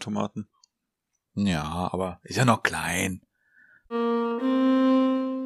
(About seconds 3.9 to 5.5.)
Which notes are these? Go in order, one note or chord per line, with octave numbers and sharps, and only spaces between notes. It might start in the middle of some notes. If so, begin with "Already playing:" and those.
Already playing: A#3
C4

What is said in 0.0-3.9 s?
Tomaten. Ja, aber ist ja noch klein.